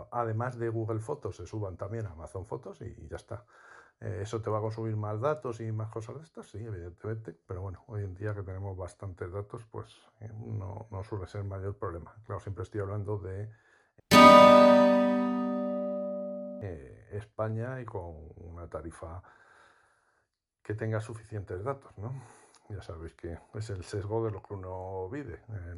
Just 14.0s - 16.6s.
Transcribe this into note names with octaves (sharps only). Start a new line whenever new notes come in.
G3 B3 D#4